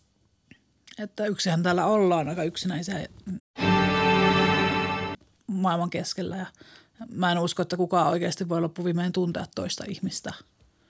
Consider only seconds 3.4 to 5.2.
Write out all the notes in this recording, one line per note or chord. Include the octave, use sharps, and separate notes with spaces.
G#1 F#2 D3 G4 A4 E6